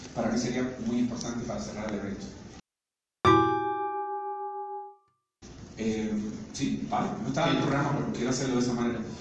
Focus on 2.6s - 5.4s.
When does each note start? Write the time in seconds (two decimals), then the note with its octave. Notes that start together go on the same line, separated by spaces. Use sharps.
3.25 F2 G#2 B2 E4 F#4 G4 G#5 D6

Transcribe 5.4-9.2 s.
Eh, sí, vale, no estaba en el programa, pero quiero hacerlo de esa manera.